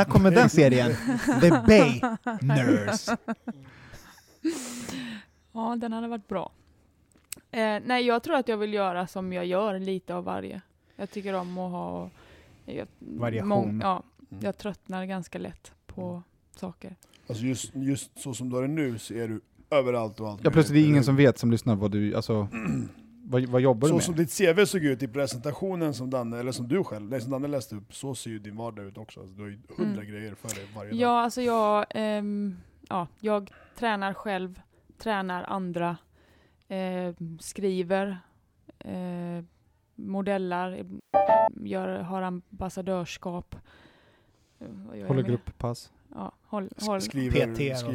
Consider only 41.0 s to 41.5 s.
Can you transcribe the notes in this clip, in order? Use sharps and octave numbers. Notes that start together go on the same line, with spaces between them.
D5 G5
E5 A5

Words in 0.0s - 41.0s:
kommer den serien? The Bayners. Ja, den hade varit bra. Eh, nej, jag tror att jag vill göra som jag gör, lite av varje. Jag tycker om att ha... Jag, Variation. ja, Mm. jag tröttnar ganska lätt på saker. Alltså just, just så som du har det nu så är du överallt och allt. Ja, plötsligt det är ingen som vet som lyssnar vad du, alltså, vad, vad jobbar du Så med? som ditt CV såg ut i presentationen som Danne, eller som du själv, nej, som Danne läste upp, så ser ju din vardag ut också. Alltså, du har ju hundra Mm. grejer för dig varje dag. Ja, alltså jag, ehm, ja, jag tränar själv, tränar andra, ehm, skriver, eh, modellar,